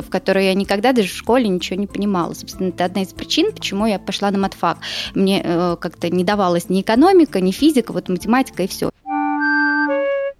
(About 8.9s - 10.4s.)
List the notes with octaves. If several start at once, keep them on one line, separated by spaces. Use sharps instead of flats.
D4 G5
G6
C#5